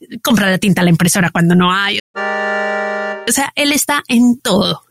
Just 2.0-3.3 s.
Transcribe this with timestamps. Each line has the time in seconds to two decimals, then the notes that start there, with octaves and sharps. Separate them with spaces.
2.16 G#3 G4 A#4 D5 F6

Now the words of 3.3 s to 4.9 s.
O sea, él está en todo.